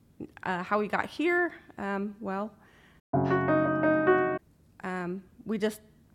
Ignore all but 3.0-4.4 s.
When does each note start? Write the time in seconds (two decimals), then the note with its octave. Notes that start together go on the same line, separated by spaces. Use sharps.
3.13 F#2 C#3
3.30 F#4
3.48 D#4
3.65 D#4
3.83 D#4
4.07 F#4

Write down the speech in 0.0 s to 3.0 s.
uh, how we got here, um, well,